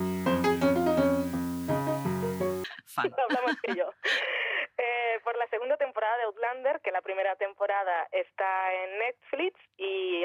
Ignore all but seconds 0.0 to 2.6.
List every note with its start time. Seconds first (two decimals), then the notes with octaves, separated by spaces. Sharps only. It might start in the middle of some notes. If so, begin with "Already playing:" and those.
Already playing: F#2
0.26 F2 C5
0.44 G#4
0.61 F2 C#4
0.76 F4
0.86 D#4
0.97 F2 C#4
1.33 F2
1.68 C#3 D#4
1.87 D#4
2.05 F#2
2.22 A#4
2.40 F#3 C#5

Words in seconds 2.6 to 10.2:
Fan. habla más que yo. Eh, por la segunda temporada de Outlander, que la primera temporada está en Netflix y